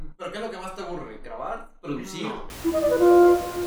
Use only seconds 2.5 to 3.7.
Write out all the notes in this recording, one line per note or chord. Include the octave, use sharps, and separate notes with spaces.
E4
D#5
D5
B4
F4